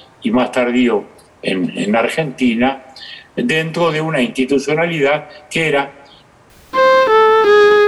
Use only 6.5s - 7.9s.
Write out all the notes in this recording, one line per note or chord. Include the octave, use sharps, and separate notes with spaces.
C5
A4
G#4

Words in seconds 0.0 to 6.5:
y más tardío en, en Argentina, dentro de una institucionalidad que era